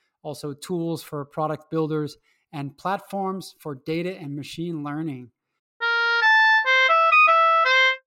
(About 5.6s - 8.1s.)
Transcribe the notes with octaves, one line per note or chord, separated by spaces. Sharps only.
A#4
A5
C5
E5
D#6
E5
C5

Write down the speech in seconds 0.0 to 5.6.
also tools for product builders, and platforms for data and machine learning.